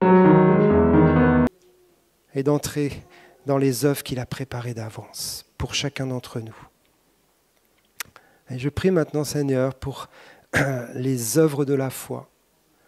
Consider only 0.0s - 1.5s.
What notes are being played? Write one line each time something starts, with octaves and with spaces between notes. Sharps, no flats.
F#3
D#3
G#3
E2
D#3
B3